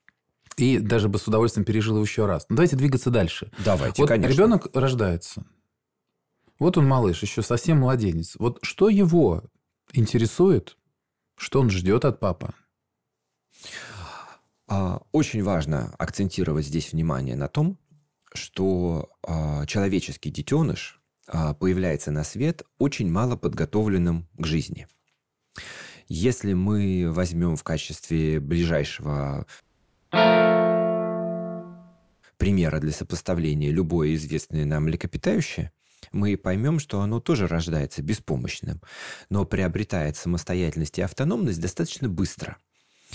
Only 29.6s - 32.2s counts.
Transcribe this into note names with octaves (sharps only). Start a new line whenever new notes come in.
F3 A3 A#4